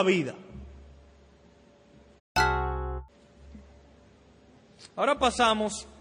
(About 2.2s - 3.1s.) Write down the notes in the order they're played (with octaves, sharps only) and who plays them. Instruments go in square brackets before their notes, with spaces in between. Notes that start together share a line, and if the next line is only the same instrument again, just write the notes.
[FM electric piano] C2 [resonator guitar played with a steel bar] C4 F#4 G#4 [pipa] F#5 [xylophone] A5 F6 B6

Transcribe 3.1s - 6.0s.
Ahora pasamos